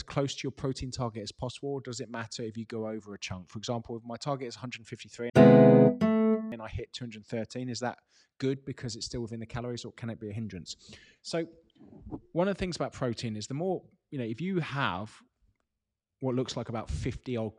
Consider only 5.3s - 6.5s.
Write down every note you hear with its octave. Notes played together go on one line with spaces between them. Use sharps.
C3 D#3 G#3 B3 E4 G#4
A3